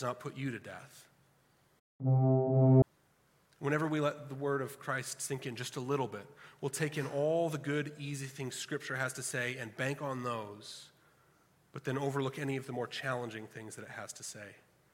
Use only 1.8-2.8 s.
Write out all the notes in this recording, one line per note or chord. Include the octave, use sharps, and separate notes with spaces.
C3
C3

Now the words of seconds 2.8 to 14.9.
Whenever we let the word of Christ sink in just a little bit, we'll take in all the good, easy things Scripture has to say and bank on those, but then overlook any of the more challenging things that it has to say,